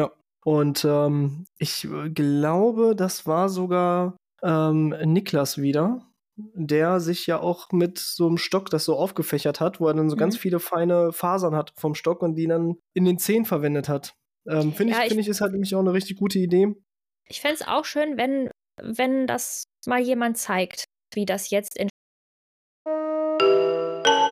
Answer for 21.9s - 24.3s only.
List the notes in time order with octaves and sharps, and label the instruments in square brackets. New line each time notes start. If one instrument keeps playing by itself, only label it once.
[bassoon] D#4
[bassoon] E3 [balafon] G4
[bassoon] C#4 [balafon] A#4 A5